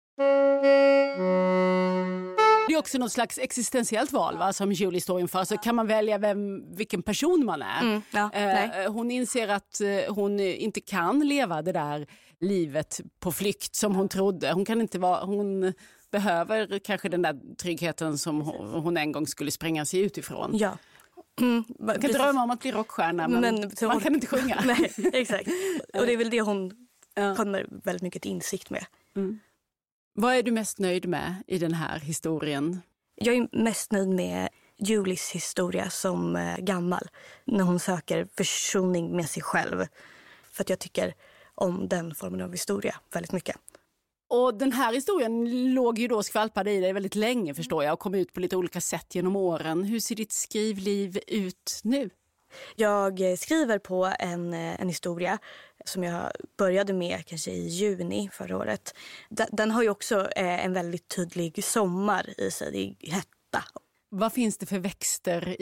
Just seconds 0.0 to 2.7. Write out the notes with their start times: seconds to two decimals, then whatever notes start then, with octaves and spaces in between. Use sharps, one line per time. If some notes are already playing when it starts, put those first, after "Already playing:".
0.19 C#4
0.62 C#4
1.16 F#3
2.38 A4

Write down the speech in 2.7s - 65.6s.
det är också något slags existentiellt val va, som Julie står inför. Så kan man välja vem, vilken person man är. Mm, ja, eh, hon inser att eh, hon inte kan leva det där livet på flykt som hon trodde. Hon, kan inte vara, hon behöver kanske den där tryggheten som hon, en gång skulle spränga sig utifrån. Ja. Mm, Man kan drömma om att bli rockstjärna men, Men man hon- kan inte sjunga. Nej, exakt. Och det är väl det hon Ja. kommer väldigt mycket till insikt med. Vad är du mest nöjd med i den här historien? Jag är mest nöjd med Julies historia som eh, gammal. När hon söker försoning med sig själv. För att jag tycker om den formen av historia väldigt mycket. Och den här historien låg ju då skvalpad i dig väldigt länge förstår jag och kom ut på lite olika sätt genom åren. Hur ser ditt skrivliv ut nu? Jag eh, skriver på en, eh, en historia som jag började med kanske i juni förra året. Den, den har ju också eh, en väldigt tydlig sommar i sig. Det är hetta. Vad finns det för växter